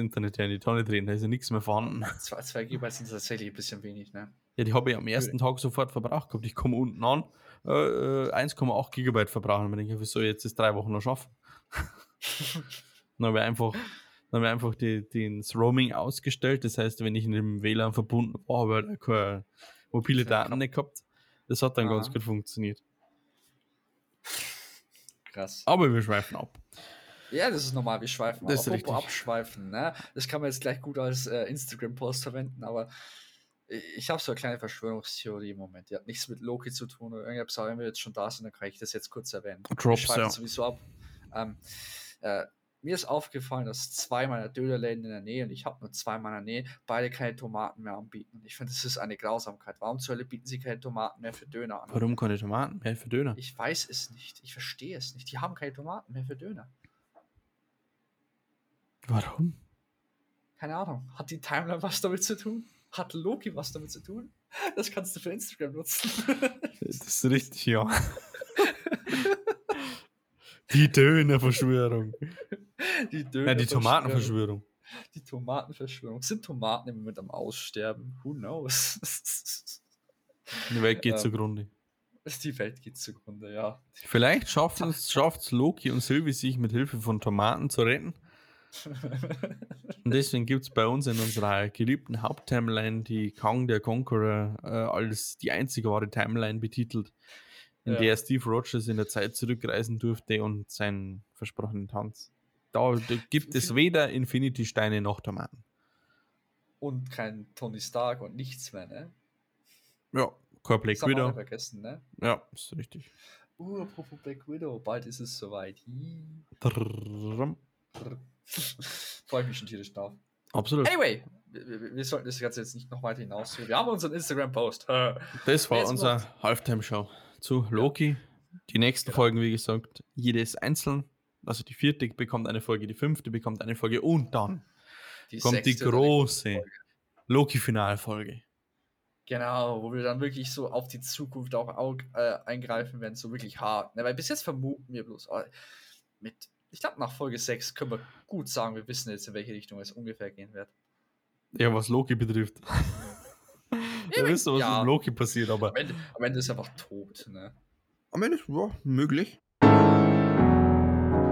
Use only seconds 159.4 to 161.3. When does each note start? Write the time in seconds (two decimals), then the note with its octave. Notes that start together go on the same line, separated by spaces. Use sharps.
159.62 G#2 D#3 A3 C#4 E4 A4
160.37 E1 E2 B2 F#3
161.11 C#3 F#3 B3 D#4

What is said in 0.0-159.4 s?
Internet ja in die Tonne drehen, da ist ja nichts mehr vorhanden. 2 Gigabyte sind tatsächlich ein bisschen wenig, ne? Ja, die habe ich am ersten Tag sofort verbraucht gehabt. Ich komme unten an, äh, äh, 1,8 Gigabyte verbrauchen. Und ich denke, wie soll ich jetzt das drei Wochen noch schaffen? dann habe ich einfach, dann habe ich einfach die, die, das Roaming ausgestellt. Das heißt, wenn ich in dem WLAN verbunden war, habe ich halt keine mobile Daten nicht gehabt. Das hat dann Aha. ganz gut funktioniert. Krass. Aber wir schweifen ab. Ja, das ist normal, wir schweifen. Das ist Apropos abschweifen, ne? Das kann man jetzt gleich gut als äh, Instagram-Post verwenden, aber ich habe so eine kleine Verschwörungstheorie im Moment. Die hat nichts mit Loki zu tun oder irgendwas, aber wenn wir jetzt schon da sind, dann kann ich das jetzt kurz erwähnen. Drops, schweifen ja. sowieso ab. Ähm, äh, mir ist aufgefallen, dass zwei meiner Dönerläden in der Nähe, und ich habe nur zwei in meiner Nähe, beide keine Tomaten mehr anbieten. Und ich finde, das ist eine Grausamkeit. Warum zur Hölle bieten sie keine Tomaten mehr für Döner an? Warum keine Tomaten mehr für Döner? Ich weiß es nicht. Ich verstehe es nicht. Die haben keine Tomaten mehr für Döner. Warum? Keine Ahnung. Hat die Timeline was damit zu tun? Hat Loki was damit zu tun? Das kannst du für Instagram nutzen. Das ist richtig, ja. Die Dönerverschwörung. Die Döner Nein, die Tomatenverschwörung. Die Tomatenverschwörung. Sind Tomaten im Moment am Aussterben? Who knows? Die Welt geht Ja. zugrunde. Die Welt geht zugrunde, ja. Vielleicht schafft es Loki und Sylvie sich mit Hilfe von Tomaten zu retten. Und deswegen gibt es bei uns in unserer geliebten Haupttimeline die Kong der Conqueror äh, als die einzige wahre Timeline betitelt, in Ja. der Steve Rogers in der Zeit zurückreisen durfte und seinen versprochenen Tanz. Da, da gibt es weder Infinity-Steine noch Tomaten. Und kein Tony Stark und nichts mehr, ne? Ja, kein Black Das haben wir alle Widow. vergessen, ne? Ja, ist richtig. Uh, apropos Black Widow, bald ist es soweit. Hi. Trrrrum. Freue ich mich schon tierisch drauf. Absolut. Anyway, wir, wir, sollten das Ganze jetzt nicht noch weiter hinaus. Wir haben unseren Instagram-Post. Das war unser Halftime-Show zu Loki. Die nächsten Genau. Folgen, wie gesagt, jedes einzeln. Also die vierte bekommt eine Folge, die fünfte bekommt eine Folge und dann kommt die sechste oder große Folge. Loki-Finalfolge. Genau, wo wir dann wirklich so auf die Zukunft auch, äh, eingreifen werden, so wirklich hart. Ne, weil bis jetzt vermuten wir bloß, oh, mit, ich glaube, nach Folge 6 können wir gut sagen, wir wissen jetzt, in welche Richtung es ungefähr gehen wird. Ja, was Loki betrifft. Wir wissen, was Ja. mit Loki passiert, aber Am Ende, am Ende ist er einfach tot. Ne? am Ende, ja, möglich,